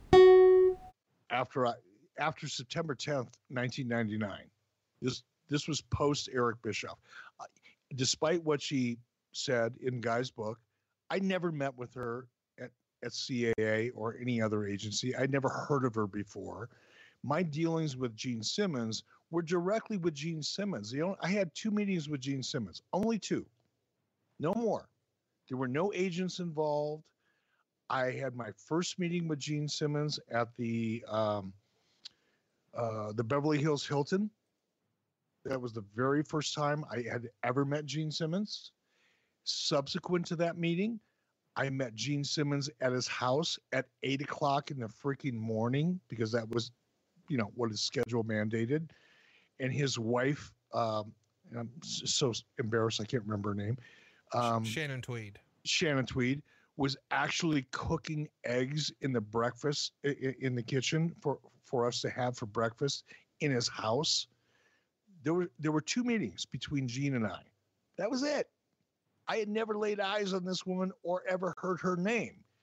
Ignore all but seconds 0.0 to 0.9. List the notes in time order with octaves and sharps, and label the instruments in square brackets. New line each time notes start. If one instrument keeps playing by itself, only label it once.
[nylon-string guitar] F#4